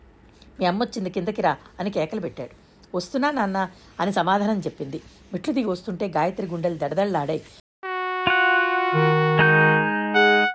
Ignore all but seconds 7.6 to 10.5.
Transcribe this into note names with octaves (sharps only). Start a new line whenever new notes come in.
F#4
F4 F#5
D#3
G#3 D#4 G6
G#4 F#5